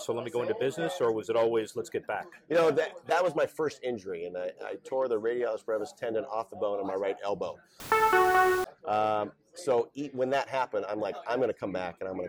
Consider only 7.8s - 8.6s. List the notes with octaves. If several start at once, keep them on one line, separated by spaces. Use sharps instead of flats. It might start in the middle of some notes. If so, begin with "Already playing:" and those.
A4
F#4
F#4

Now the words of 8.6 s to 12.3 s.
Um, so when that happened, I'm like, I'm going to come back, and I'm going